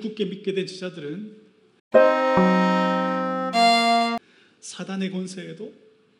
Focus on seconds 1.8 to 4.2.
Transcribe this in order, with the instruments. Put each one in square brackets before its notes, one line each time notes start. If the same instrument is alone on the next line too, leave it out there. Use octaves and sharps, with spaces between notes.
[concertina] C4 [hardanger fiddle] D#4 [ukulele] C5 D#5
[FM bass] F#3
[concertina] A#3 [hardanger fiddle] F5